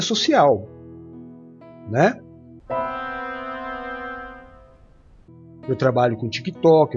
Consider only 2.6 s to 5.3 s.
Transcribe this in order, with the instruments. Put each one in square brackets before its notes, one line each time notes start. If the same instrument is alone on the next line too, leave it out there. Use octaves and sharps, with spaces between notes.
[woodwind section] B3 C4 [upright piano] C5 E5 B5